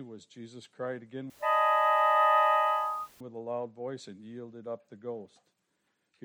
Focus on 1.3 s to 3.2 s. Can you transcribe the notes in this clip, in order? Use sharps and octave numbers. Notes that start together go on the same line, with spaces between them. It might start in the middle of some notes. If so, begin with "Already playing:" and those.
D5 D#5 G#5 A5 B5 D#6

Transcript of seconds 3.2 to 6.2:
with a loud voice and yielded up the ghost. He